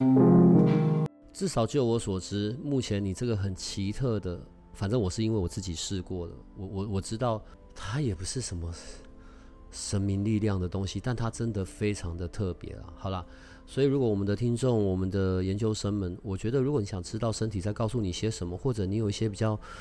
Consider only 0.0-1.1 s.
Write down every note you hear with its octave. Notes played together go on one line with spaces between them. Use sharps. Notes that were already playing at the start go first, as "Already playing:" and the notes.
Already playing: C3
F3 G#3
D#3